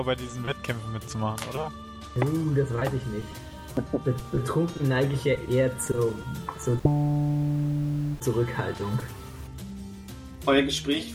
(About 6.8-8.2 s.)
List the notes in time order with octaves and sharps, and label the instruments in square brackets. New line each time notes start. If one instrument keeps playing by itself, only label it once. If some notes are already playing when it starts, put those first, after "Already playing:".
[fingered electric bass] D3